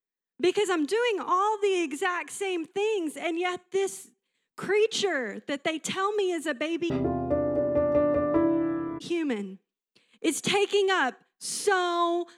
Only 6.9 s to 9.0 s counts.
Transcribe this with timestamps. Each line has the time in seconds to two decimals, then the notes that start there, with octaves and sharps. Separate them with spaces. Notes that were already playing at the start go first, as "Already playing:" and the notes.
Already playing: E2 C3 G3
7.04 F4
7.30 D4
7.56 D4
7.75 D4
7.95 D4
8.14 D4
8.34 E4